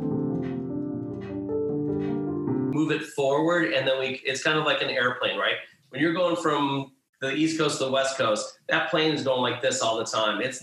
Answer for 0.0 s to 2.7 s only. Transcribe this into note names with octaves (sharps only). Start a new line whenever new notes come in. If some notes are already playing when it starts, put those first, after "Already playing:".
Already playing: D3 E3 A3 C4
C3
F3
A#3
D4
A#2
G3
D4
A4
D3
G3
A#3
F4
C3